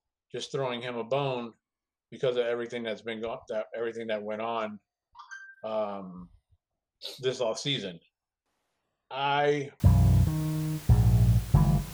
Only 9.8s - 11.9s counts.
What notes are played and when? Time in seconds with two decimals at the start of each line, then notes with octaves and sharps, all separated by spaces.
9.84 B1 F#2 E3
10.27 D#3
10.89 A#1 G#2
11.54 F#1 D#3 E3 G#3